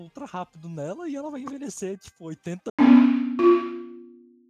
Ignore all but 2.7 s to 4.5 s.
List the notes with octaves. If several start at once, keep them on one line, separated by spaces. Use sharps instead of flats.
B3 C#4 D4
F4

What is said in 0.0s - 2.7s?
ultra rápido nela e ela vai envelhecer, tipo, 80